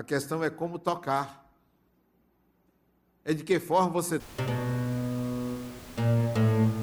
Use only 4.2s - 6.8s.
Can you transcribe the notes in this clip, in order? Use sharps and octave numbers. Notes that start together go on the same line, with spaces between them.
C3
B2
A#2
A2